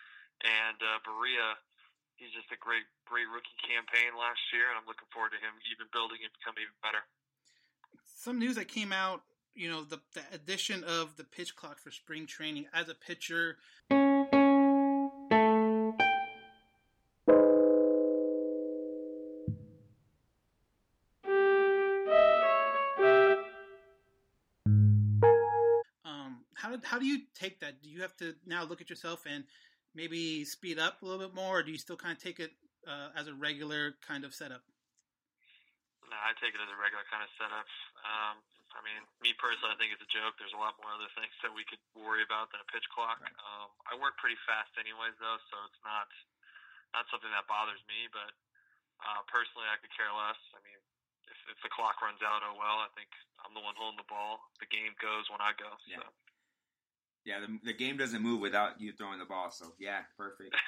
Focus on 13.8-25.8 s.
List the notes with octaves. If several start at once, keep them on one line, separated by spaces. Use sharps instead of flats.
C#4
C#4
A3
G5
D#4 G#4 B4 C5 D#5
G4
D#5 E5
C#5
G4 E5
G#2
A#4 G#5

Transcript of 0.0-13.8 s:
And uh, Barria he's just a great, great rookie campaign last year, and I'm looking forward to him even building and becoming even better. Some news that came out, you know, the, the addition of the pitch clock for spring training as a pitcher.